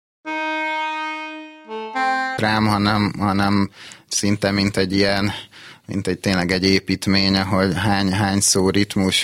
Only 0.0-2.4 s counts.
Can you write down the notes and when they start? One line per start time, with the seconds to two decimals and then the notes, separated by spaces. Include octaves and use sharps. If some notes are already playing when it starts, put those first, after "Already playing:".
0.27 D#4
1.67 A3
1.95 C4